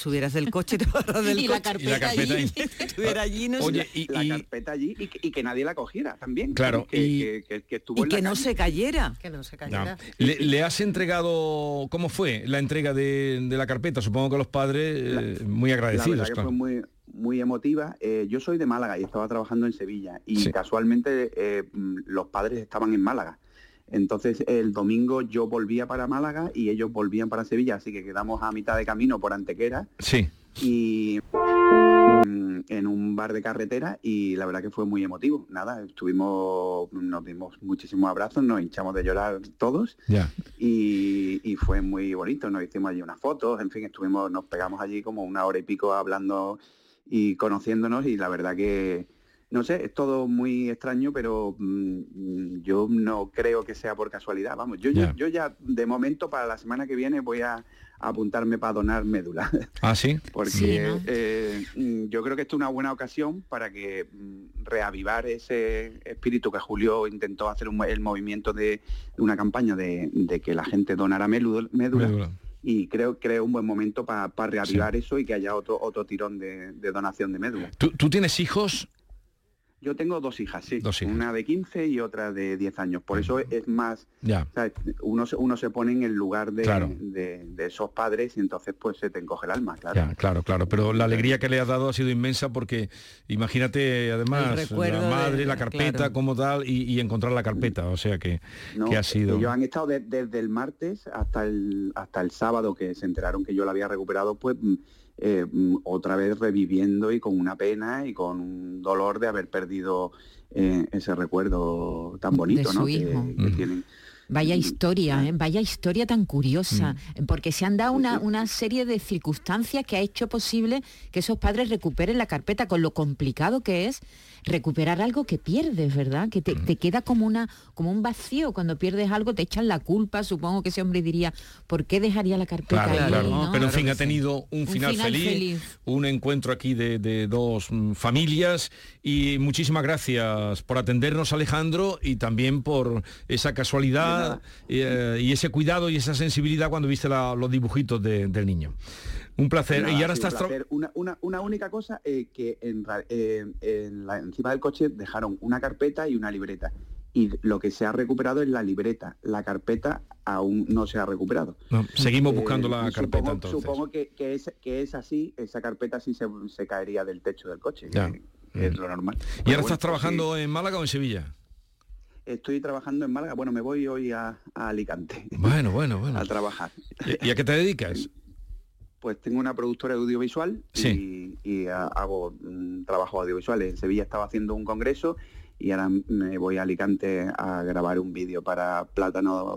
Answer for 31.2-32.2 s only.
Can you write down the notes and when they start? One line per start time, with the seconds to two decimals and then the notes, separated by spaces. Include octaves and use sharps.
31.34 F4 A4
31.71 A3
32.07 A#2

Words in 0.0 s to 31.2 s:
subieras del coche, te bajaras del Y coche. la carpeta Y la carpeta allí. ahí. Estuviera allí, no sé. la, la carpeta allí y que, y que nadie la cogiera también. Claro, que, y- que- que- que estuvo Y en la que no calle. se cayera. Que no se Ya. ¿Le, le has entregado, cómo fue la entrega de, de la carpeta? Supongo que los padres eh, muy La agradecidos. verdad que claro. fue muy, muy emotiva. Eh, yo soy de Málaga y estaba trabajando en Sevilla y casualmente eh, mm, los padres estaban en Málaga. Entonces el domingo yo volvía para Málaga y ellos volvían para Sevilla, así que quedamos a mitad de camino por Antequera Sí. Y